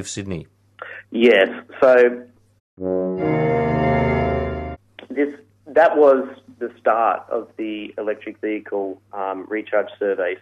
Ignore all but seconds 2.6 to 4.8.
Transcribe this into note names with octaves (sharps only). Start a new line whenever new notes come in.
F#2
D#2 C3 D#3 F5
B1